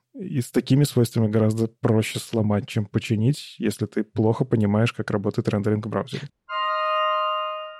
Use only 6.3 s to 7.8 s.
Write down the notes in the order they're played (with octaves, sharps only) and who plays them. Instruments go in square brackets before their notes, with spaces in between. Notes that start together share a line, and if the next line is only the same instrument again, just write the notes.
[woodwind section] D#5 C6 D#6 F6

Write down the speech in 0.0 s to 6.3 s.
и с такими свойствами гораздо проще сломать, чем починить, если ты плохо понимаешь, как работает рендеринг в браузере.